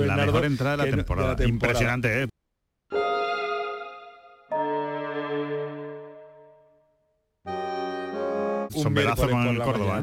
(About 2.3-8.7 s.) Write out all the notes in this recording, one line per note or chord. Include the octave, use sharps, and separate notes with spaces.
G#4 A#4 C5 F5 D#6
D3 D#5 A#5
F#2 G4 D#5 G5
F3 G#3 C#4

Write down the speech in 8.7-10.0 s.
Un Sombrerazo miércoles con el la Córdoba, mañana.